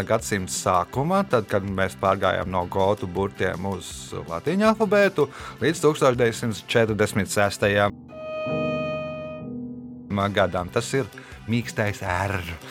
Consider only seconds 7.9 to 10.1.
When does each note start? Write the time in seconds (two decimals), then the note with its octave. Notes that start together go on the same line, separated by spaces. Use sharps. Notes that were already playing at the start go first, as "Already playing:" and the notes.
Already playing: F1 D#2 D#3 G#3 B3
8.15 D#5
8.45 F1 D#2 D#3 G#3 B3
9.40 F1 D#2 D#3 G#3 B3